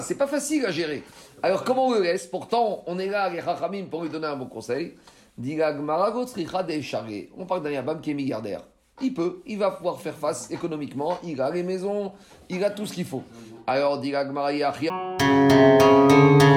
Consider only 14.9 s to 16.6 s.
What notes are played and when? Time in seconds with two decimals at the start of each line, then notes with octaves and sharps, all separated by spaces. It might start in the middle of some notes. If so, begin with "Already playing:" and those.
Already playing: F#3
15.19 C#3
15.50 C3
15.80 C#3
16.09 D3
16.40 C#3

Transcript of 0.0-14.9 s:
C'est pas facile à gérer. Alors, comment on le laisse Pourtant, on est là, les rachamim, pour lui donner un bon conseil. On parle d'un yabam qui est milliardaire. Il peut, il va pouvoir faire face économiquement, il a les maisons, il a tout ce qu'il faut. Alors,